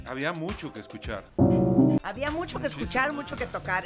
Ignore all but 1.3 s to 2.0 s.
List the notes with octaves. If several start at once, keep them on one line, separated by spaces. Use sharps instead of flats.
C2 A#2 F#3
C3 D#3 G3